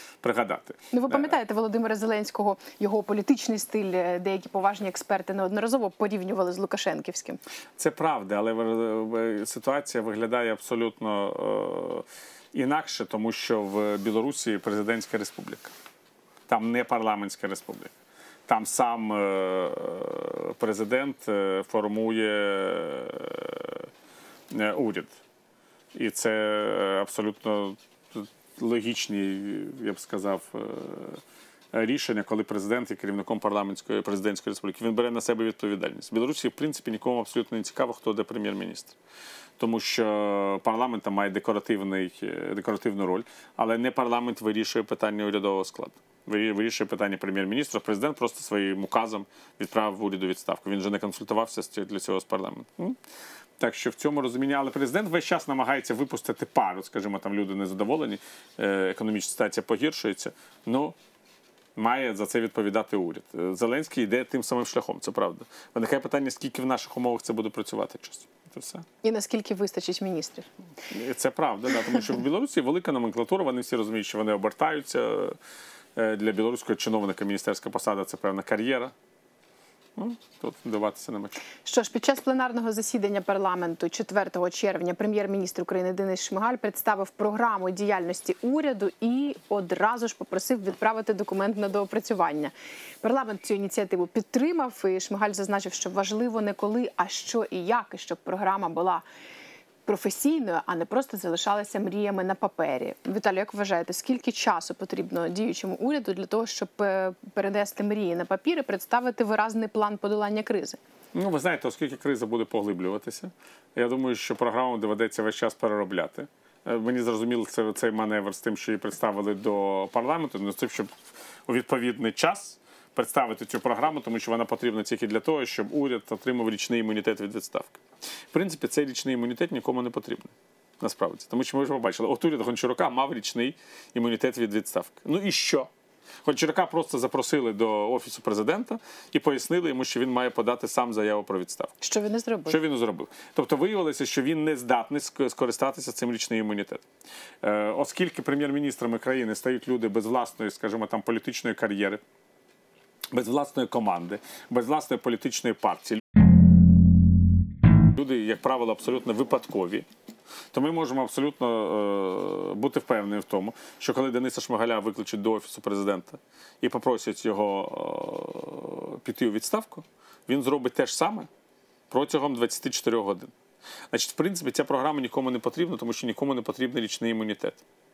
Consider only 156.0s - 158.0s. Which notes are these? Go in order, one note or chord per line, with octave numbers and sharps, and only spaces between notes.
F1 F2 G#3
A1 G#2 D#3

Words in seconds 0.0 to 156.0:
пригадати. Ну, ви пам'ятаєте Володимира Зеленського, його політичний стиль, е, деякі поважні експерти неодноразово порівнювали з Лукашенківським. Це правда, але е, е, ситуація виглядає абсолютно е, інакше, тому що в Білорусі президентська республіка. Там не парламентська республіка. Там сам е, президент е, формує е, уряд. І це абсолютно логічні, я б сказав, рішення, коли президент є керівником парламентської президентської республіки. Він бере на себе відповідальність. В Білорусі, в принципі, нікому абсолютно не цікаво, хто де прем'єр-міністр. Тому що парламент має декоративний, е, декоративну роль, але не парламент вирішує питання урядового складу. Вирі- Вирішує питання прем'єр-міністра. Президент просто своїм указом відправив уряду відставку. Він же не консультувався для цього з парламентом. Так що в цьому розумінні, але президент весь час намагається випустити пару. Скажімо, там люди незадоволені, е, економічна ситуація погіршується. Ну має за це відповідати уряд. Е, Зеленський йде тим самим шляхом, це правда. Виникає питання, скільки в наших умовах це буде працювати часу. Це все. І наскільки вистачить міністрів? Це правда, да, тому що в Білорусі велика номенклатура, вони всі розуміють, що вони обертаються. Е, Для білоруського чиновника міністерська посада це певна кар'єра. Ну, тут вдаватися нема. Що ж, під час пленарного засідання парламенту 4 червня прем'єр-міністр України Денис Шмигаль представив програму діяльності уряду і одразу ж попросив відправити документ на доопрацювання. Парламент цю ініціативу підтримав. і Шмигаль зазначив, що важливо не коли, а що і як, щоб програма була. Професійною, а не просто залишалася мріями на папері. Віталій, як вважаєте, скільки часу потрібно діючому уряду для того, щоб е, перенести мрії на папір і представити виразний план подолання кризи? Ну, ви знаєте, оскільки криза буде поглиблюватися, я думаю, що програму доведеться весь час переробляти. Е, Мені зрозуміло це, цей маневр з тим, що її представили до парламенту, ну, з тим, щоб у відповідний час представити цю програму, тому що вона потрібна тільки для того, щоб уряд отримав річний імунітет від відставки. В принципі, цей річний імунітет нікому не потрібний. Насправді, тому що ми вже побачили, от уряд Гончарука мав річний імунітет від відставки. Ну і що? Гончарука просто запросили до офісу президента і пояснили йому, що він має подати сам заяву про відставку. Що він не зробив? Що він зробив? Тобто виявилося, що він не здатний скористатися цим річним імунітетом. Е, оскільки прем'єр-міністрами країни стають люди без власної, скажімо, там політичної кар'єри. Без власної команди, без власної політичної партії.